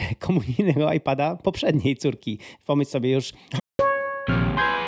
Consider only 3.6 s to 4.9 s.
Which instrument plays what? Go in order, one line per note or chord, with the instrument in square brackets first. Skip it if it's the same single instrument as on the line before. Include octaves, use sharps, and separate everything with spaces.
[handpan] C#5
[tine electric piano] A#1 F6 [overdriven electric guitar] D#2 C3
[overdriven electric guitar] G#4 B4 [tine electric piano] C6 G6 G#6